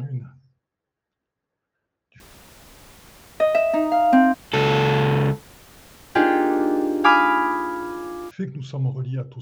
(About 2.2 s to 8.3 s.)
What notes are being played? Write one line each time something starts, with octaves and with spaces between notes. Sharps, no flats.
D#5
E5
D#4
F5
C4
C#2 A4
A#3 D4 D#4 F4 G4 G#4
F5 G#5 B5 D6 D#6 F6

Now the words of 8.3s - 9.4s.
fait que nous sommes reliés à tout